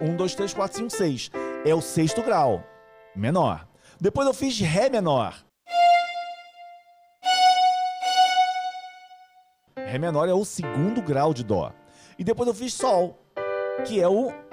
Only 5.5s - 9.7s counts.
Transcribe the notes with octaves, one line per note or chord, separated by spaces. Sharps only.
F5
F#5
F#5